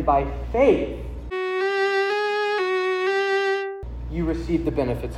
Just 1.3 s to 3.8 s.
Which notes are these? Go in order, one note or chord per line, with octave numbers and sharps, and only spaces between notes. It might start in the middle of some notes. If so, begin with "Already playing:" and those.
Already playing: F#4
G4
G#4
F#4
G4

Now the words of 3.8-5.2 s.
you receive the benefits